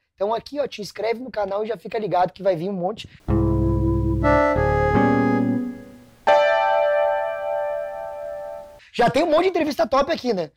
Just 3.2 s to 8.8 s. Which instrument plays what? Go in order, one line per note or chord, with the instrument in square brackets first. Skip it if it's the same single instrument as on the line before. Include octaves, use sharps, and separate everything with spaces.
[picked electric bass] C2 G#2 [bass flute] E4
[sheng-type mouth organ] D4 E5 [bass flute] C5
[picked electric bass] D1 [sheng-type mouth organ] G#4
[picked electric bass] A#2 G3 C#4 [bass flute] B3
[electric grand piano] D5 E5 G5 A5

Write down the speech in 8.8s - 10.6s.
Já tem um monte de entrevista top aqui, né?